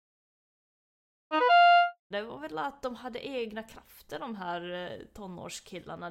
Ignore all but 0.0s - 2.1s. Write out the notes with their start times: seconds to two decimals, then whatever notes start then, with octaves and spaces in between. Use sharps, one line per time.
1.32 D#4
1.41 B4
1.49 F5